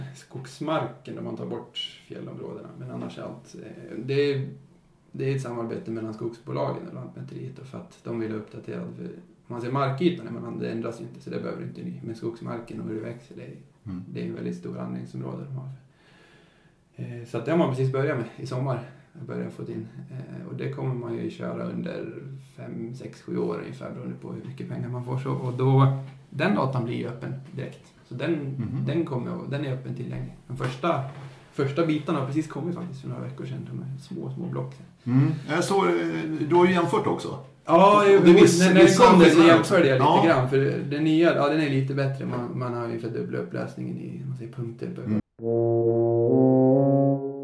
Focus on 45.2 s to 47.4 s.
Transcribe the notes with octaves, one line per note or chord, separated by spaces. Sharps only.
A#2
A#2
C3
C#3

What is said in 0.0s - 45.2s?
Skogsmarken då man tar bort fjällområdena. Men annars är allt. eh, Det är, det är ett samarbete mellan skogsbolagen och Lantmäteriet för att de vill ha uppdaterad. Man ser markytan emellan, det ändras ju inte så det behöver inte ny. Men skogsmarken och hur det växer, det är, Mm. det är en väldigt stor anläggningsområde de har. Eh, Så att det har man precis börjat med i sommar. Börjat få in. Eh, Och det kommer man ju köra under 5, 6, 7 år ungefär beroende på hur mycket pengar man får. Så, och då, den datan blir ju öppen direkt. Så den, Mhm. den, kommer, den är öppen tillgänglig. De första, första bitarna har precis kommit faktiskt för några veckor sedan. De här små, små block. Mm. Jag såg, eh, du har ju jämfört också. Ja, Det är viss- när, det vissa kom det så jämförde jag lite. Ja. grann. För den nya, ja den är lite bättre. Man, man har ungefär dubbla upplösningen i man säger, punkter per Mm.